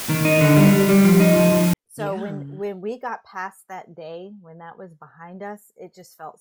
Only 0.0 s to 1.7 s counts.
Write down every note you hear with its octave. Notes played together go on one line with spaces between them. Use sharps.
D#3
D#4
D3
G3
G3
G3
F3
D#4
F3
F3